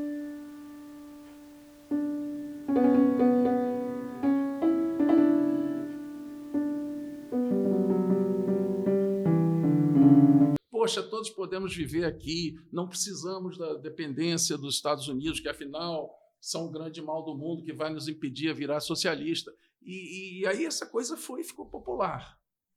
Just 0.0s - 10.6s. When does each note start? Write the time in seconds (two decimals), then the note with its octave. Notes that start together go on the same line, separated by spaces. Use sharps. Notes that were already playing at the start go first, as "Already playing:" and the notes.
Already playing: D4
1.91 D4
2.68 C#4
2.76 B3
2.84 C#4
2.94 C#4
3.19 B3
3.45 B3
4.23 C#4
4.62 E4
4.99 D4
5.09 E4
5.18 D4
6.54 D4
7.32 B3
7.51 G3
7.65 G3
7.71 F#3
7.90 F#3
8.10 G3
8.48 G3
8.86 G3
9.25 E3
9.63 D3
9.95 C#3
10.02 D3
10.40 D3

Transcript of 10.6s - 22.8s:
Poxa, todos podemos viver aqui, não precisamos da dependência dos Estados Unidos, que afinal são o grande mal do mundo que vai nos impedir a virar socialista. E, e aí essa coisa foi ficou popular.